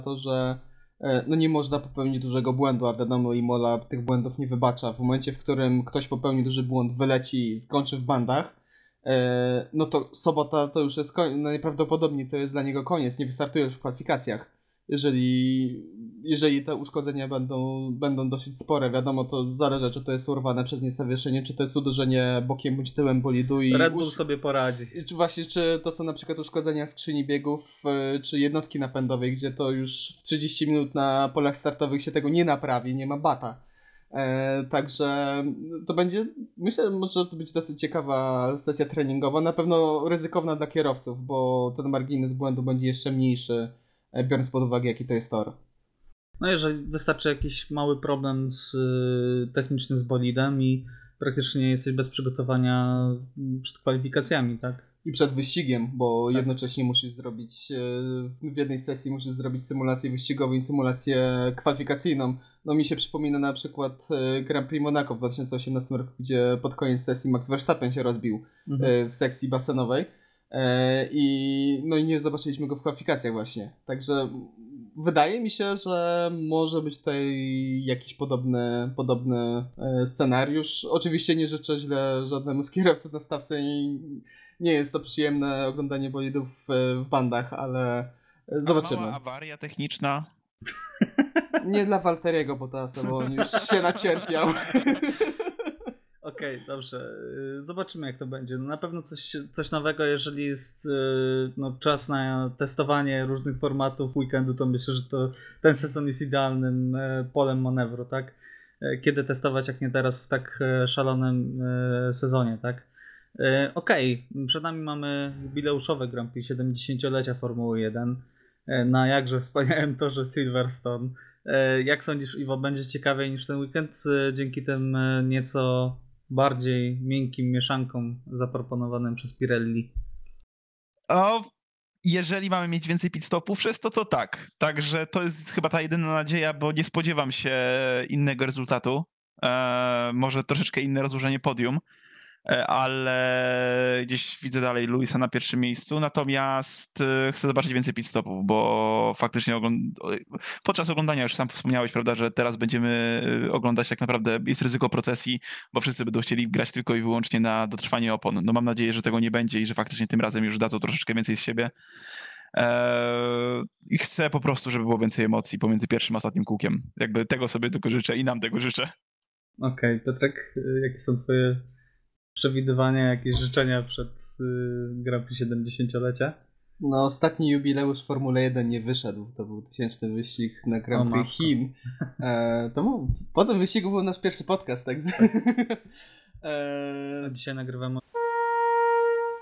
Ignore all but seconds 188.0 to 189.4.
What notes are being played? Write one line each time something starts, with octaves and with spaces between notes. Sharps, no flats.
A#4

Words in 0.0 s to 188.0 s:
to, że no nie można popełnić dużego błędu, a wiadomo Imola tych błędów nie wybacza. W momencie, w którym ktoś popełni duży błąd, wyleci, skończy w bandach, e, no to sobota to już jest koniec, no najprawdopodobniej to jest dla niego koniec, nie wystartuje już w kwalifikacjach jeżeli, jeżeli te uszkodzenia będą, będą dosyć spore, wiadomo, to zależy, czy to jest urwane przednie zawieszenie, czy to jest uderzenie bokiem bądź tyłem bolidu. I Red Bull usz... sobie poradzi. Czy właśnie, czy to są na przykład uszkodzenia skrzyni biegów, e, czy jednostki napędowej, gdzie to już w 30 minut na polach startowych się tego nie naprawi, nie ma bata. E, także to będzie, myślę, może to być dosyć ciekawa sesja treningowa, na pewno ryzykowna dla kierowców, bo ten margines błędu będzie jeszcze mniejszy E, biorąc pod uwagę, jaki to jest tor. No jeżeli wystarczy jakiś mały problem z, y, techniczny z bolidem i praktycznie jesteś bez przygotowania przed kwalifikacjami, tak? I przed wyścigiem, bo tak. jednocześnie musisz zrobić e, w jednej sesji musisz zrobić symulację wyścigową i symulację kwalifikacyjną. No mi się przypomina na przykład e, Grand Prix Monaco w 2018 roku, gdzie pod koniec sesji Max Verstappen się rozbił mhm. w sekcji basenowej I, no i nie zobaczyliśmy go w kwalifikacjach właśnie. Także wydaje mi się, że może być tutaj jakiś podobny, podobny e, scenariusz. Oczywiście nie życzę źle żadnemu z kierowców na stawce i nie jest to przyjemne oglądanie bolidów w, w bandach, ale zobaczymy. A mała awaria techniczna? Nie dla Walteriego bo on już się nacierpiał. Okej, okay, dobrze. Y, zobaczymy, jak to będzie. No na pewno coś, coś nowego, jeżeli jest y, no, czas na testowanie różnych formatów weekendu, to myślę, że to ten sezon jest idealnym y, polem manewru, tak? Kiedy testować, jak nie teraz w tak szalonym sezonie, tak? Okej, okay. przed nami mamy jubileuszowe Grand Prix 70-lecia Formuły 1 na jakże wspaniałym torze Silverstone. Jak sądzisz, Iwo, będzie ciekawiej niż ten weekend dzięki tym nieco bardziej miękkim mieszankom zaproponowanym przez Pirelli? O, jeżeli mamy mieć więcej pit stopów przez to, to tak. Także to jest chyba ta jedyna nadzieja, bo nie spodziewam się innego rezultatu. E, może troszeczkę inne rozłożenie podium. E, ale gdzieś widzę dalej Luisa na pierwszym miejscu, natomiast e, chcę zobaczyć więcej pit stopów, bo faktycznie podczas oglądania, już sam wspomniałeś, prawda, że teraz będziemy e, oglądać tak naprawdę, jest ryzyko procesji, bo wszyscy będą chcieli grać tylko i wyłącznie na dotrwanie opon. No mam nadzieję, że tego nie będzie i że faktycznie tym razem już dadzą troszeczkę więcej z siebie. I chcę po prostu, żeby było więcej emocji pomiędzy pierwszym a ostatnim kółkiem. Jakby tego sobie tylko życzę i nam tego życzę. Okej, okay, Piotrek, jakie są twoje przewidywania, jakieś życzenia przed y, Grand Prix 70-lecia? No, ostatni jubileusz Formuły 1 nie wyszedł. To był tysięczny wyścig na Grand Prix Chin. E, to był, po tym wyścigu był nasz pierwszy podcast, także. e... Dzisiaj nagrywamy